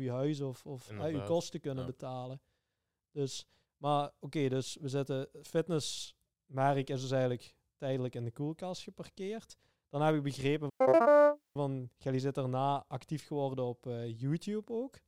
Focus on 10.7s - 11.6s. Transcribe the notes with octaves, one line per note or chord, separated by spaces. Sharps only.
C4
C3
E4
A#3
D4